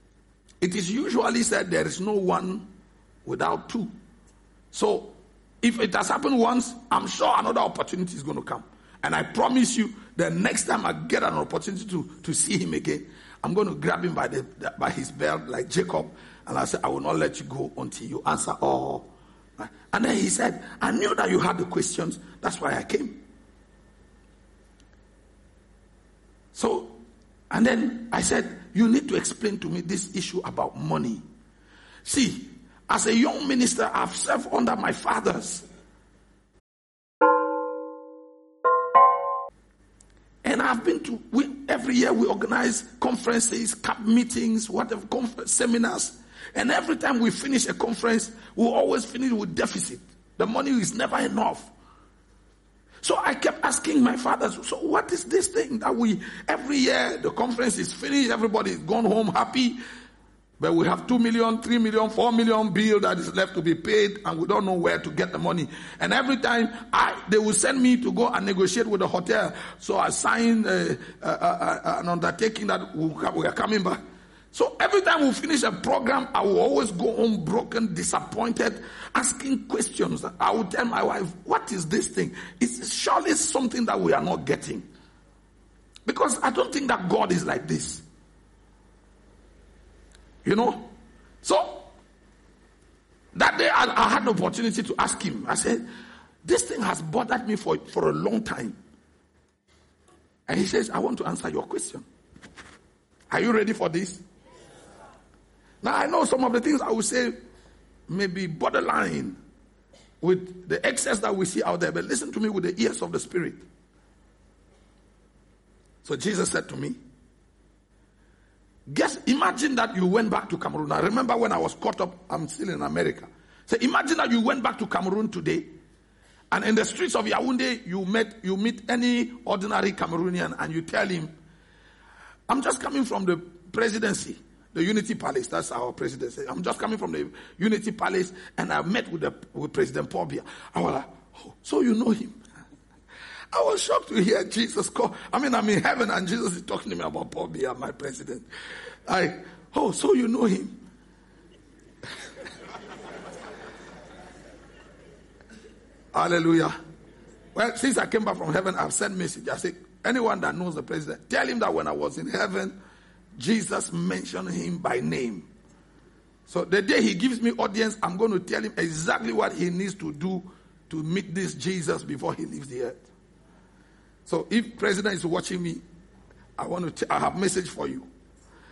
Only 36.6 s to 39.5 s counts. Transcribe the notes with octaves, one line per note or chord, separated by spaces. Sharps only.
D#4 B4 C#5 A5 B5 C6
B4 E5 C6
C#5 F5 G5 A5 C6